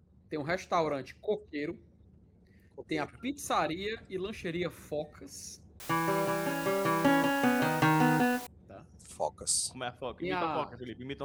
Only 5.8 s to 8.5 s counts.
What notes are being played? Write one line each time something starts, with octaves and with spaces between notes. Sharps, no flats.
E3
G3
E3
C#4
G3
E3
C#4
C#4
B3
D#3
D#3
B3
B3